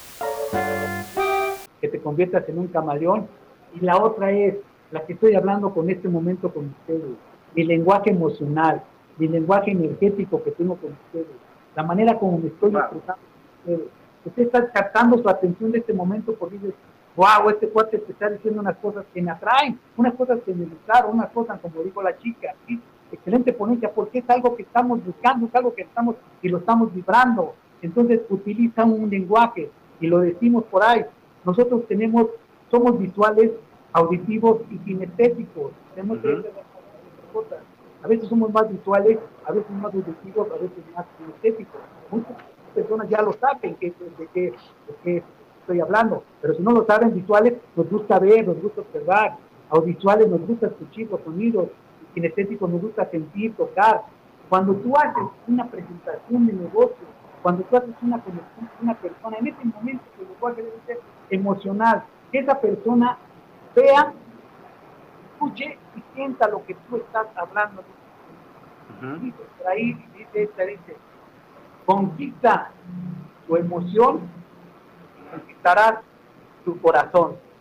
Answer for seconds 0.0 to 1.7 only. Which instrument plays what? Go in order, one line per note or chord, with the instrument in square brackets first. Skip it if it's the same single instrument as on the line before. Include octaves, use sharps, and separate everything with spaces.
[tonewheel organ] A4 C#5 D5 [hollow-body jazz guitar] F5 A#5
[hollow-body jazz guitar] G2 F#5 [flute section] F4
[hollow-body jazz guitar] F#4 [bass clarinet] G4 [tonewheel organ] E5 F#5 [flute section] G5 D#6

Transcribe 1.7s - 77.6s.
que te conviertas en un camaleón. Y la otra es la que estoy hablando con este momento con ustedes, mi lenguaje emocional, mi lenguaje energético que tengo con ustedes, la manera como me estoy expresando con ustedes. Usted está captando su atención de este momento porque dice, wow, este cuate te está diciendo unas cosas que me atraen, unas cosas que me gustaron, unas cosas como dijo la chica, ¿sí? excelente ponencia, porque es algo que estamos buscando, es algo que estamos y lo estamos vibrando. Entonces utiliza un lenguaje y lo decimos por ahí. Nosotros tenemos, somos visuales, auditivos y kinestéticos. Tenemos cosas. A veces somos más visuales, a veces más auditivos, a veces más kinestéticos. Muchas personas ya lo saben que, de, que, que estoy hablando, pero si no lo saben, visuales nos gusta ver, nos gusta observar, audiovisuales nos gusta escuchar los sonidos, kinestéticos nos gusta sentir, tocar. Cuando tú haces una presentación de negocio, cuando tú haces una conexión con una persona, en ese momento el lenguaje debe ser emocional, que esa persona vea, escuche y sienta lo que tú estás hablando. Dice por ahí, dice esta, dice, conquista tu emoción conquistarás tu corazón.